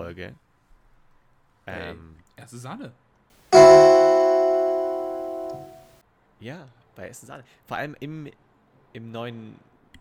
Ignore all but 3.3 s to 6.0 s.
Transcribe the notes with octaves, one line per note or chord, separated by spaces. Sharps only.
C4 E4 F#4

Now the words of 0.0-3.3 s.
Folge. Hey, ähm, erste Sahne.